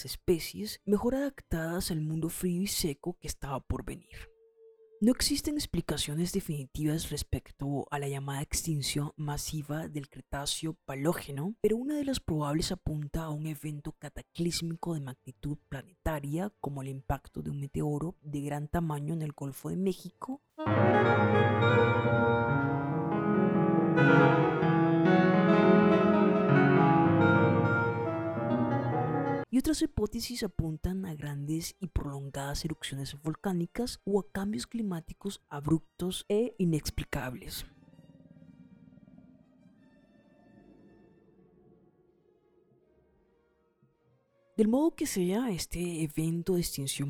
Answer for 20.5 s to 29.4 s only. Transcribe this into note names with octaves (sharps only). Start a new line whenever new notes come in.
D#4
G#2 E4
A#2
F#4
G#4
G#2 A#4
A#2 G#4
A#2 A#4
B4
A#4
A#2 A#4
C#3
D#3
E3
G#3
F#3
E3
D#3
C#3 B4
E3 A#4
D#3 G#4
F#4
E3
E4
F#3 F#4
G#3
E4
G#3
F#3
G#3 E4
D#4
F#3
E4
C#3
F#4
E3 G#4
G#2
A#4
A#2
A#4
E4
A#2
B2 D#4
C#4
D#3 B3
C#4
C#4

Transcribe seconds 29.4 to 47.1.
y otras hipótesis apuntan a grandes y prolongadas erupciones volcánicas o a cambios climáticos abruptos e inexplicables. Del modo que sea, este evento de extinción